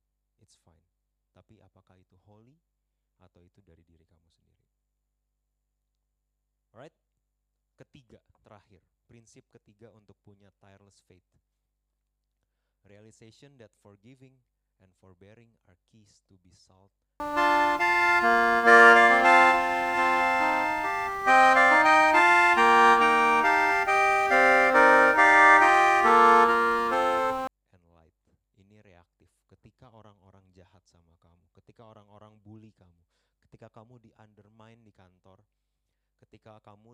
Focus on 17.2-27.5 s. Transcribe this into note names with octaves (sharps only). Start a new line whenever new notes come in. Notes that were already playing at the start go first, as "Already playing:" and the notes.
Already playing: D4
F4 A5 C6
F4 F5 A5
A#3
F4 A#4 D5
D5 F5
C4
F5 A5
F4
C4
D#4
G4
C4 D#5 G5
D5 F5
D#4
D#5 G5
F4 F5 A5
A#3 G5 A#5
D#4 G5 A#5
G4 F5 A5
G4 D#5 G5
C4 D5 F5
D#4 A#4 D5
G4 D5 F5
F4 D#5 G5
A#3 A4
F4 A#4
C4 A4 C5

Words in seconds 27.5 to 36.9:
and light. Ini reaktif. Ketika orang-orang jahat sama kamu, ketika orang-orang bully kamu, ketika kamu di undermine di kantor, ketika kamu